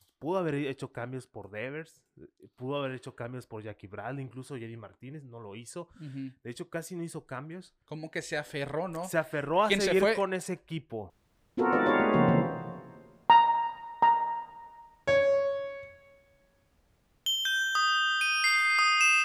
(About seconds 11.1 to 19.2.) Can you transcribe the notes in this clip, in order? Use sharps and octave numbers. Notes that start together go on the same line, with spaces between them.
B3 C4 F4 F#4 A4 A#4
G#3 D#4 F4 G#4 B4 D5
D#4 G4 G#4 B4 C#5 F5
A3
C#3 F3 A#3 F#4 C5
C3 E3 A#3
A#5
A#5
C#5
G7
G6
D#6
D#7
C7
D#6
E7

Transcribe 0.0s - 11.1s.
Pudo haber hecho cambios por Devers, eh, pudo haber hecho cambios por Jackie Bradley, incluso Jerry Martínez, no lo hizo. De hecho, casi no hizo cambios. Como que se aferró, ¿no? Se aferró a seguir con ese equipo.